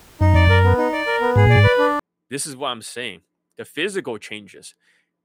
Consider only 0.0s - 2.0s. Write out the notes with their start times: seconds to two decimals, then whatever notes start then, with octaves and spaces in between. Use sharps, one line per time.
0.21 F#2 D#4
0.34 F2 D5
0.47 F#2 A#4
0.64 B3
0.78 D#4
0.93 D5
1.07 A#4
1.21 B3
1.36 G#2 G#4
1.47 A#2 D5
1.56 G#2
1.64 B4
1.78 D4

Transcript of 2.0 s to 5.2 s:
this is what I'm saying the physical changes.